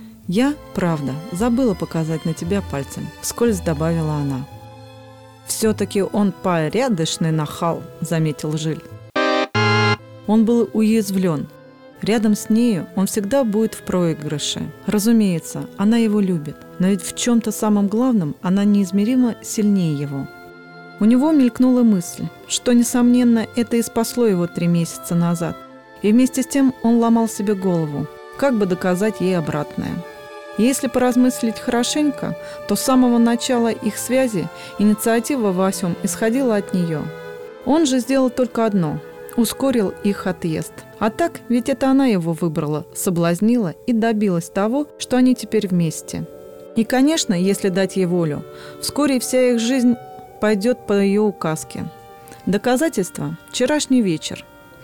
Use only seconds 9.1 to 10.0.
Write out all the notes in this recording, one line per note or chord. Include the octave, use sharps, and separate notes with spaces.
C4 D#4 G4 D5
A2 G#4 C6 F6